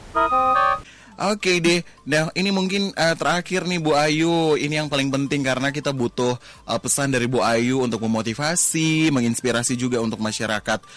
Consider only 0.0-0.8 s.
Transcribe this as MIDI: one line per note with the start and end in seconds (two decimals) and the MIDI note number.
0.15 0.26 64
0.15 0.26 70
0.15 0.74 87
0.32 0.52 60
0.55 0.73 73
0.55 0.73 74
0.55 0.73 79